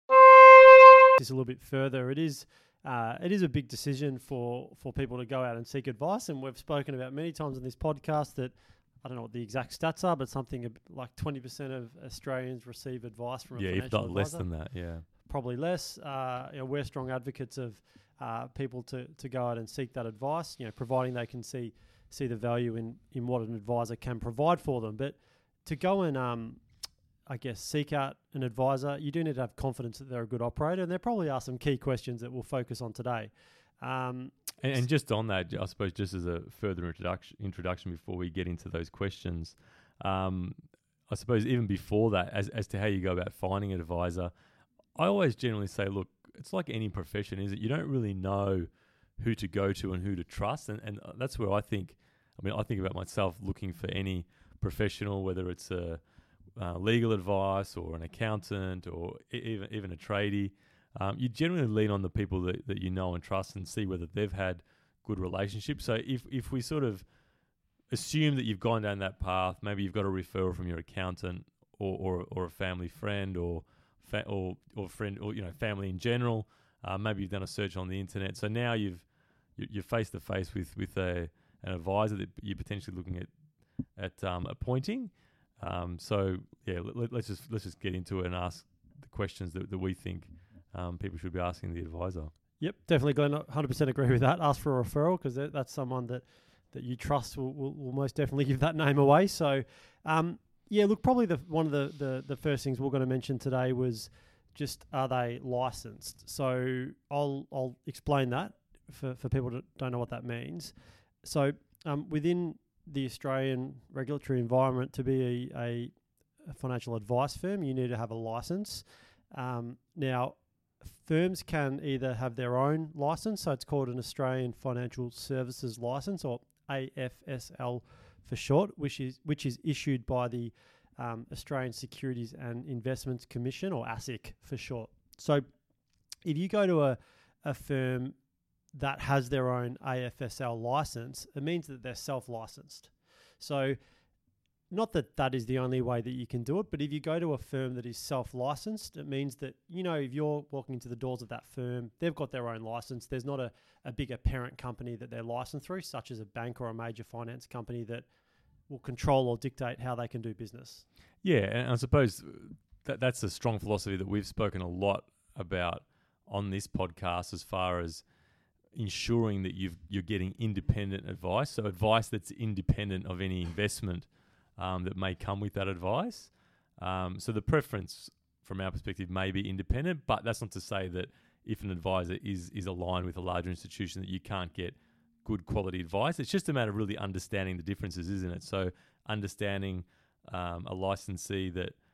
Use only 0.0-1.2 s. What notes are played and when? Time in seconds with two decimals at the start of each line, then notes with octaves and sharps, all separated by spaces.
0.11 C5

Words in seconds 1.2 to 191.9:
this a little bit further, it is uh, it is a big decision for for people to go out and seek advice, and we've spoken about many times in this podcast that I don't know what the exact stats are, but something like twenty percent of Australians receive advice from a yeah, financial if not advisor. less than that, yeah, probably less. Uh, you know, we're strong advocates of uh, people to to go out and seek that advice. You know, providing they can see see the value in in what an advisor can provide for them, but to go and um, I guess, seek out an advisor, you do need to have confidence that they're a good operator. And there probably are some key questions that we'll focus on today. Um, and, and, just on that, I suppose, just as a further introduction, introduction before we get into those questions, um, I suppose even before that, as, as to how you go about finding an advisor, I always generally say, look, it's like any profession, is it? You don't really know who to go to and who to trust. And, and that's where I think, I mean, I think about myself looking for any professional, whether it's a uh, legal advice or an accountant or even even a tradie, um, you generally lean on the people that, that you know and trust and see whether they've had good relationships. So if if we sort of assume that you've gone down that path, maybe you've got a referral from your accountant or or, or a family friend or fa- or or friend or you know family in general. Uh, maybe you've done a search on the internet. So now you've you're face to face with with a an advisor that you're potentially looking at at um, appointing. Um, so yeah, let, us just let's just get into it and ask the questions that, that we think um, people should be asking the advisor. Yep, definitely, Glenn. 100% agree with that. Ask for a referral because that's someone that that you trust will, will, will, most definitely give that name away. So, um, yeah, look, probably the one of the, the the first things we're going to mention today was just are they licensed? So I'll I'll explain that for for people that don't know what that means. So um, within the Australian regulatory environment to be a, a, financial advice firm, you need to have a license. Um, now, firms can either have their own license, so it's called an Australian Financial Services License, or AFSL for short, which is which is issued by the um, Australian Securities and Investments Commission, or ASIC for short. So, if you go to a, a firm that has their own AFSL license, it means that they're self licensed. So, not that that is the only way that you can do it, but if you go to a firm that is self licensed, it means that, you know, if you're walking into the doors of that firm, they've got their own license. There's not a, a bigger parent company that they're licensed through, such as a bank or a major finance company that will control or dictate how they can do business. Yeah, and I suppose that that's a strong philosophy that we've spoken a lot about on this podcast as far as ensuring that you are getting independent advice. So advice that's independent of any investment um, that may come with that advice. Um, so the preference from our perspective may be independent, but that's not to say that if an advisor is is aligned with a larger institution that you can't get good quality advice. It's just a matter of really understanding the differences, isn't it? So understanding um, a licensee that